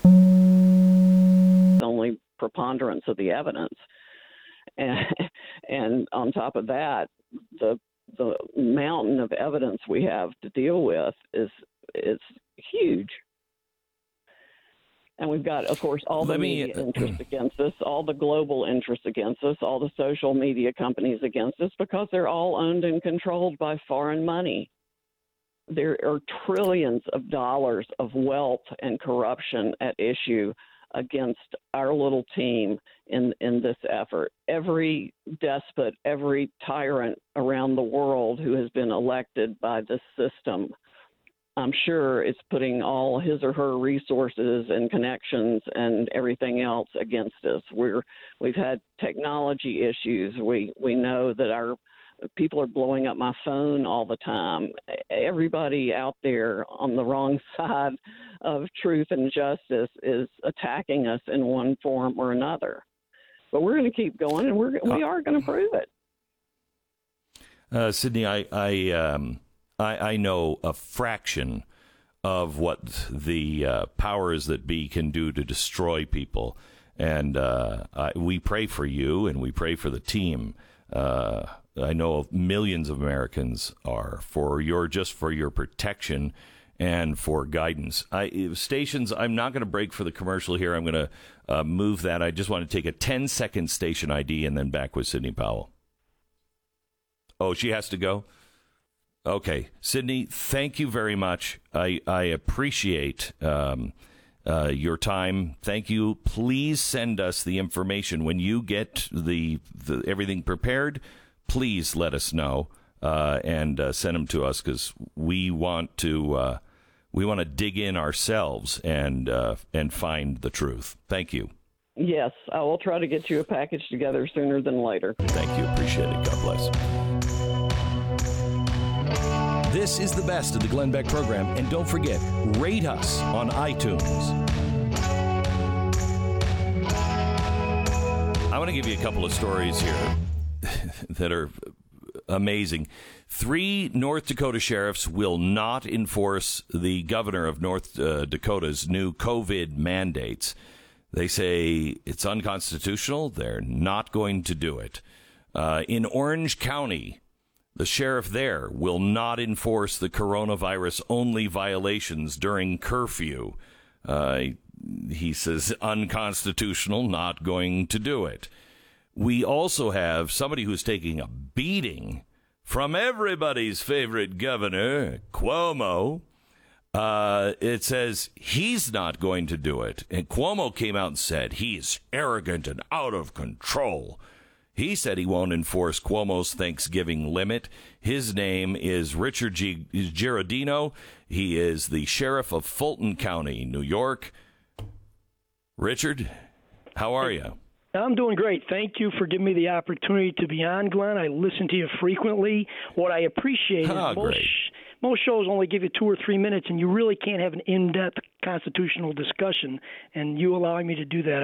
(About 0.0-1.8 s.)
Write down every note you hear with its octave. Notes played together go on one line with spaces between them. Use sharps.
F#3